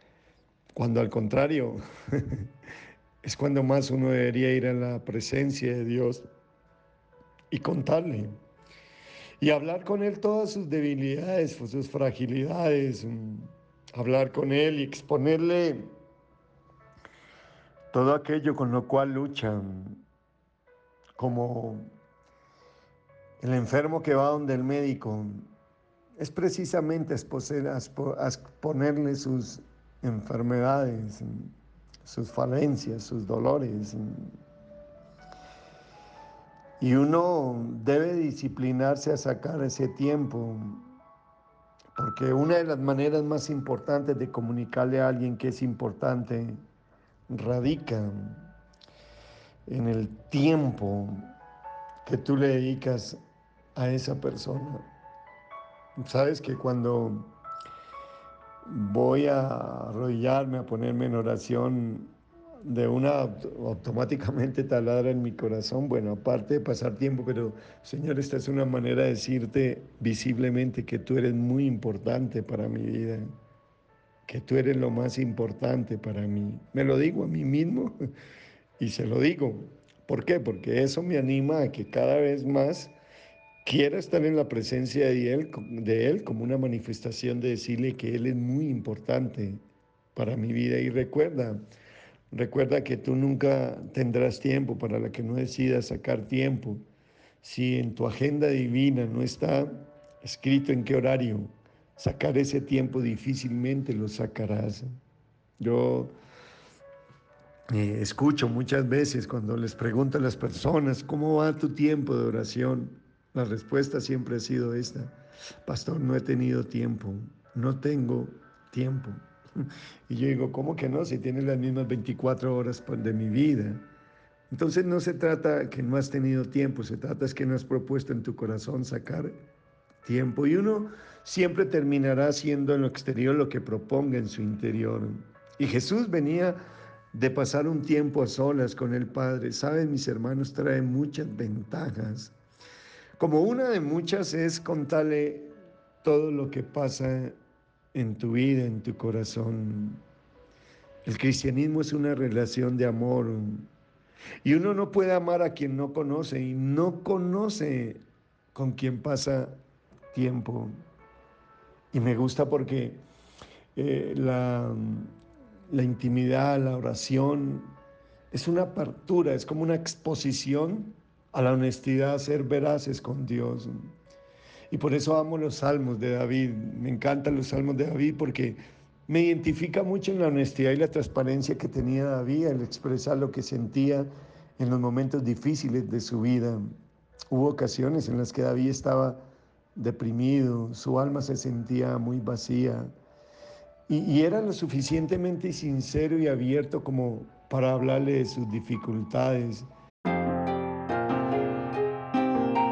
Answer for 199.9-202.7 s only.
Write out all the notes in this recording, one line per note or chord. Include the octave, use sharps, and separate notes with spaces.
F2 F3 D#4 G4 C5 F5
C3 C4
G4 D5 G5
A#2 A#3 F4 C5 D#5
C3 C4
D4 F4 G#4
G#4 D#5 G#5
C3 C4 D#4 G4 D5 G5
A#2 A#3
G5 A#5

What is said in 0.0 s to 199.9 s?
Cuando al contrario, es cuando más uno debería ir a la presencia de Dios y contarle. Y hablar con Él todas sus debilidades, sus fragilidades, mm, hablar con Él y exponerle todo aquello con lo cual luchan como el enfermo que va donde el médico, es precisamente exponerle sus enfermedades, sus falencias, sus dolores. Y uno debe disciplinarse a sacar ese tiempo, porque una de las maneras más importantes de comunicarle a alguien que es importante radica en el tiempo que tú le dedicas a esa persona. Sabes que cuando voy a arrodillarme, a ponerme en oración, de una automáticamente taladra en mi corazón, bueno, aparte de pasar tiempo, pero Señor, esta es una manera de decirte visiblemente que tú eres muy importante para mi vida, que tú eres lo más importante para mí. Me lo digo a mí mismo y se lo digo. ¿Por qué? Porque eso me anima a que cada vez más quiera estar en la presencia de él, de él como una manifestación de decirle que Él es muy importante para mi vida. Y recuerda, recuerda que tú nunca tendrás tiempo para la que no decidas sacar tiempo. Si en tu agenda divina no está escrito en qué horario, sacar ese tiempo difícilmente lo sacarás. Yo eh, escucho muchas veces cuando les pregunto a las personas, ¿cómo va tu tiempo de oración? La respuesta siempre ha sido esta, pastor, no he tenido tiempo, no tengo tiempo. Y yo digo, ¿cómo que no? Si tienes las mismas 24 horas de mi vida. Entonces no se trata que no has tenido tiempo, se trata es que no has propuesto en tu corazón sacar tiempo. Y uno siempre terminará haciendo en lo exterior lo que proponga en su interior. Y Jesús venía de pasar un tiempo a solas con el Padre, saben mis hermanos, trae muchas ventajas. Como una de muchas es contarle todo lo que pasa en tu vida, en tu corazón. El cristianismo es una relación de amor. Y uno no puede amar a quien no conoce y no conoce con quien pasa tiempo. Y me gusta porque eh, la, la intimidad, la oración, es una apertura, es como una exposición a la honestidad, a ser veraces con Dios. Y por eso amo los salmos de David. Me encantan los salmos de David porque me identifica mucho en la honestidad y la transparencia que tenía David al expresar lo que sentía en los momentos difíciles de su vida. Hubo ocasiones en las que David estaba deprimido, su alma se sentía muy vacía y, era lo suficientemente sincero y abierto como para hablarle de sus dificultades,